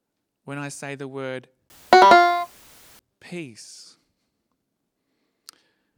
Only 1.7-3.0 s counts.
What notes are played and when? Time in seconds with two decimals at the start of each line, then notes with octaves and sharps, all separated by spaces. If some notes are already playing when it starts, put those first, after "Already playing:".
1.93 F#4
2.02 G3
2.11 F4